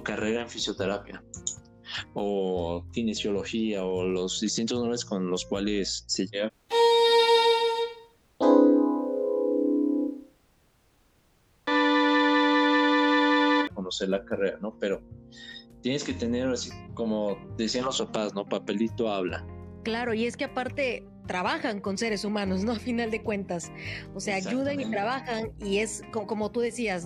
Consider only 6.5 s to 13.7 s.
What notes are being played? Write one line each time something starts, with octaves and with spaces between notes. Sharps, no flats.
A#4
C4 D4 E4 G#4 B4 C5
D4 B4 A5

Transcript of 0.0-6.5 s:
carrera en fisioterapia o kinesiología o los distintos nombres con los cuales se llega a